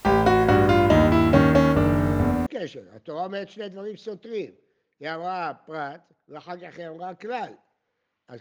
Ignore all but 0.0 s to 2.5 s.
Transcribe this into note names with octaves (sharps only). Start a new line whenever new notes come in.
A1 G4
F#4
G2 F#4
F4
D#2 D#4
E4
D#3 C#4
C#4
F#1 D4
E2